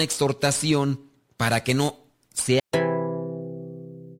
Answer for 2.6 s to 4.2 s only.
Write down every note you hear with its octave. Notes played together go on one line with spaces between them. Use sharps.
C3 E3 E5 G#5 B5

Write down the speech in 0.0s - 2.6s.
exhortación para que no se